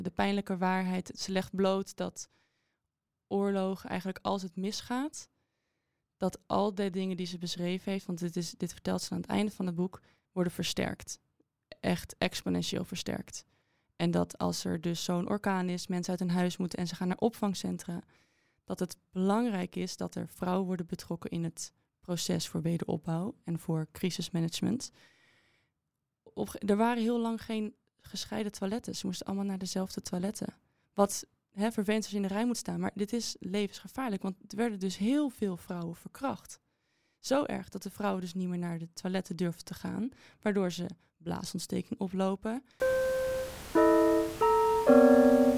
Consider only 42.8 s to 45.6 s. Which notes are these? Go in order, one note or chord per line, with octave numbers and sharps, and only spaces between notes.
C5
E4 A4 D#5
A4 A#5
B3 C4 A#4 C#5 D5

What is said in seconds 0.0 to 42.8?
De pijnlijke waarheid. Ze legt bloot dat oorlog eigenlijk als het misgaat, dat al die dingen die ze beschreven heeft, want dit, is, dit vertelt ze aan het einde van het boek, worden versterkt. Echt exponentieel versterkt. En dat als er dus zo'n orkaan is, mensen uit hun huis moeten en ze gaan naar opvangcentra, dat het belangrijk is dat er vrouwen worden betrokken in het proces voor wederopbouw en voor crisismanagement. Op, er waren heel lang geen gescheiden toiletten. Ze moesten allemaal naar dezelfde toiletten. Wat hè, vervelend als je in de rij moet staan. Maar dit is levensgevaarlijk, want er werden dus heel veel vrouwen verkracht. Zo erg dat de vrouwen dus niet meer naar de toiletten durfden te gaan, waardoor ze blaasontsteking oplopen